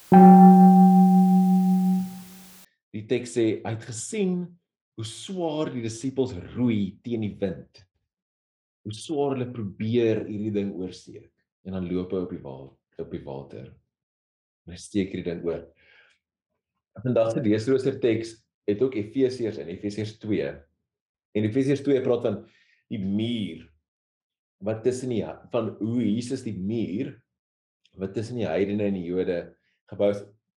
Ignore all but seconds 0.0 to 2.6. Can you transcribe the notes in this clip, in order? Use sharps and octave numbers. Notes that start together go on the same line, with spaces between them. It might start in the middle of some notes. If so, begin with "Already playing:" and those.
F#3 G5